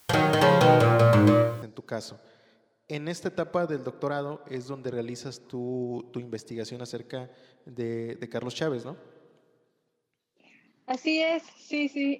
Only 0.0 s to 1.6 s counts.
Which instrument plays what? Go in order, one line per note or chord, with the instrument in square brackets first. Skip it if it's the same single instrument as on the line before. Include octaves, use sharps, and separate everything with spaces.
[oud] F3
D#3 F#3
D#3
C#3 F3
B2 D#3
A#2
A#2
G#2
A#2